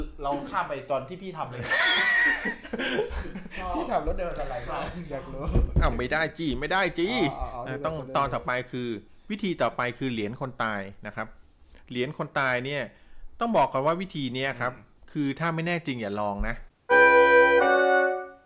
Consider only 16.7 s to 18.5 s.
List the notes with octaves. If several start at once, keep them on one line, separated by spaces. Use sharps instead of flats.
C#2 B4 G5
C#4 F#4 D5 F#5